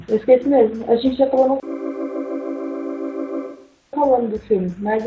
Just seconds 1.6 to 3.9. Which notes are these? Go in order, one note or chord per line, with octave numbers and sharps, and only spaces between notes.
C#4 E4 G4 C5 D5